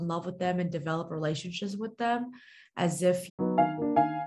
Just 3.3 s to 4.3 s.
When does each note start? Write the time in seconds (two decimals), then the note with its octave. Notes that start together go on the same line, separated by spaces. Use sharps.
3.39 F#3 B3 D#4
3.58 D#3 F5 G#5
3.77 A#3 D4
3.96 D#3 F5 G#5